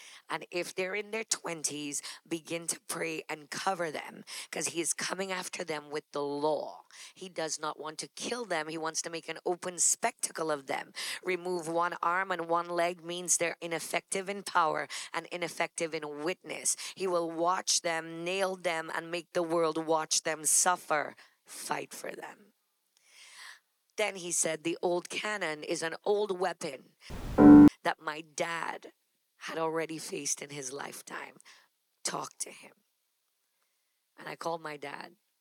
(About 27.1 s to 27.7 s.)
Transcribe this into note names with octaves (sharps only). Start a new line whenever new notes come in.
G2 D3 A3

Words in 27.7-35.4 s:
that my dad had already faced in his lifetime. Talk to him. And I called my dad.